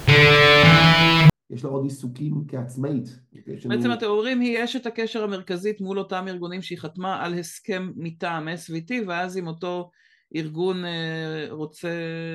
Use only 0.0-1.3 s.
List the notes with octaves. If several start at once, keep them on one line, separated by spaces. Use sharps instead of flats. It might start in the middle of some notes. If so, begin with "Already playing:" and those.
D3
E3